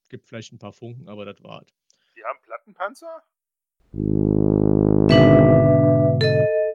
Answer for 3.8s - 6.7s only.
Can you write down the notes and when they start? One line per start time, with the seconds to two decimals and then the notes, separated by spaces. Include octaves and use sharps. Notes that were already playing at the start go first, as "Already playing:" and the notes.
3.95 G#1
5.09 G#2 B2 D3 D4 B4 E5
6.21 A4 D#5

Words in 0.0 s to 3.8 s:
Gibt vielleicht ein paar Funken, aber das war's. Die haben Plattenpanzer?